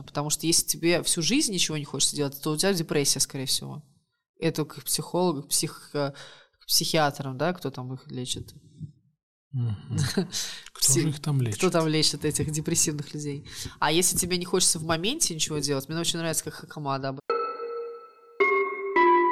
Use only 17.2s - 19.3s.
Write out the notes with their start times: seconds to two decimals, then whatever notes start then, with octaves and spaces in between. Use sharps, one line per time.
17.30 A#4
18.40 G4
18.96 F4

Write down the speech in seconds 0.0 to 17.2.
Потому что если тебе всю жизнь ничего не хочется делать, то у тебя депрессия, скорее всего. Это к психологу, к, псих, к психиатрам, да, кто там их лечит. Кто же их там лечит? Кто там лечит этих депрессивных людей? А если тебе не хочется в моменте ничего делать, мне очень нравится, как Хакамада об